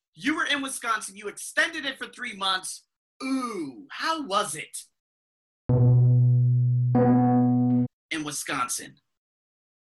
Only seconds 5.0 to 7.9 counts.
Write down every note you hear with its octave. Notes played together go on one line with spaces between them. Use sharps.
B2
B3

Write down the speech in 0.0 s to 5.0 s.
you were in Wisconsin, you extended it for three months. Ooh, how was it